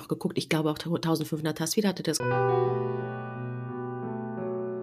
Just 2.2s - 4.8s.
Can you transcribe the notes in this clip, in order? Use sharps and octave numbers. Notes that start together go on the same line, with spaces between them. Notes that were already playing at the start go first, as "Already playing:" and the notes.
Already playing: B2 B4
B2 G4
F#4
A3 F#4
F#3
B2
B2
A3
F#3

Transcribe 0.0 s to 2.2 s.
auch geguckt, ich glaube auch 1500 Taswir hatte das